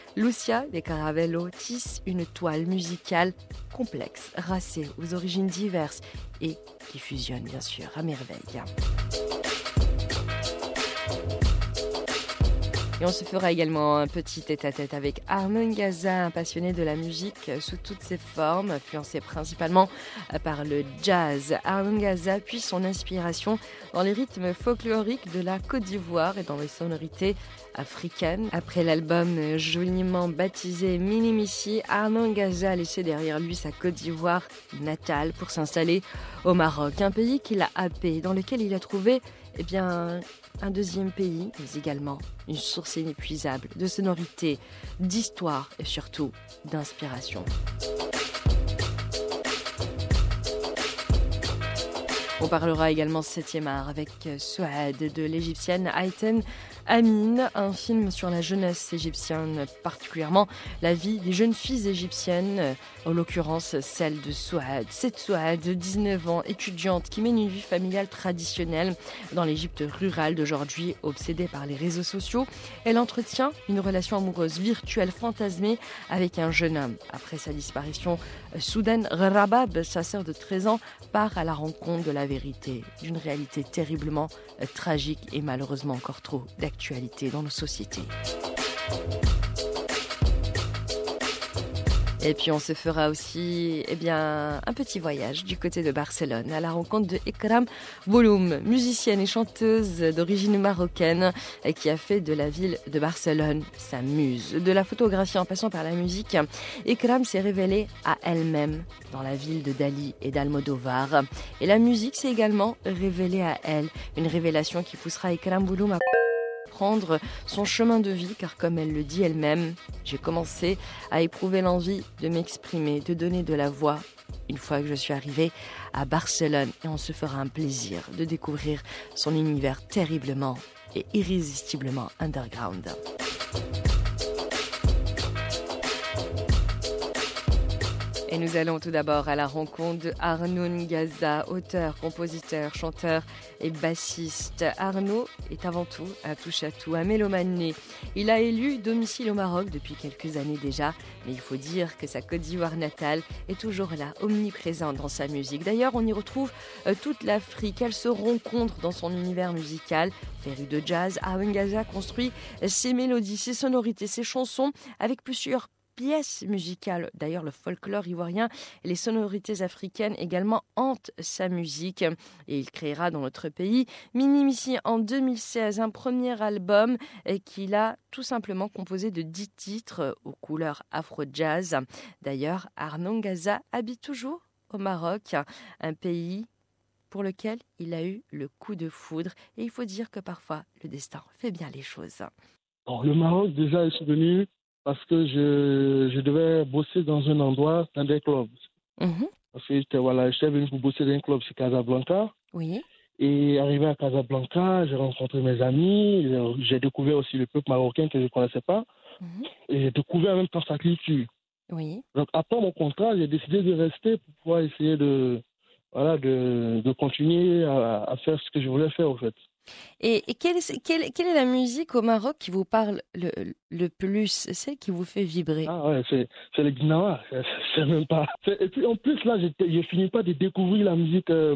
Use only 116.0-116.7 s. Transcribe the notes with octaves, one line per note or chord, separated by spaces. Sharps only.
C5
F#5
A#4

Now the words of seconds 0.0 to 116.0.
Lucia de Caravallo tisse une toile musicale complexe, racée, aux origines diverses et qui fusionne bien sûr à merveille. Et on se fera également un petit tête-à-tête avec Armand Gaza, un passionné de la musique sous toutes ses formes, influencé principalement par le jazz. Armand Gaza puise son inspiration dans les rythmes folkloriques de la Côte d'Ivoire et dans les sonorités africaines. Après l'album joliment baptisé Minimissi, Armand Gaza a laissé derrière lui sa Côte d'Ivoire natale pour s'installer au Maroc, un pays qu'il a happé, dans lequel il a trouvé eh bien, un deuxième pays, mais également une source inépuisable de sonorité, d'histoire et surtout d'inspiration. On parlera également 7e art avec Souad de l'égyptienne Aïten Amin, un film sur la jeunesse égyptienne, particulièrement la vie des jeunes filles égyptiennes, en l'occurrence celle de Souad. Cette Souad, 19 ans, étudiante qui mène une vie familiale traditionnelle dans l'Égypte rurale d'aujourd'hui, obsédée par les réseaux sociaux. Elle entretient une relation amoureuse virtuelle fantasmée avec un jeune homme. Après sa disparition, Soudan Rabab, sa sœur de 13 ans, part à la rencontre de la vérité, d'une réalité terriblement tragique et malheureusement encore trop d'actualité dans nos sociétés. Et puis on se fera aussi eh bien, un petit voyage du côté de Barcelone à la rencontre de Ekram Bouloum, musicienne et chanteuse d'origine marocaine qui a fait de la ville de Barcelone sa muse. De la photographie en passant par la musique, Ekram s'est révélée à elle-même dans la ville de Dali et d'Almodovar. Et la musique s'est également révélée à elle, une révélation qui poussera Ekram Bouloum à